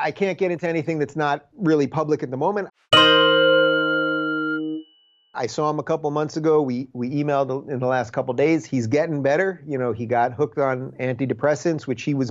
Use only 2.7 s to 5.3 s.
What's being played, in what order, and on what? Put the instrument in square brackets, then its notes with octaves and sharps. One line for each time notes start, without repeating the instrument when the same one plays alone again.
[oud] D#3 [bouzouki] C5 D#5 [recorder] F6 [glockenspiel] F#7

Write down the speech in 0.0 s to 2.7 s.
I can't get into anything that's not really public at the moment.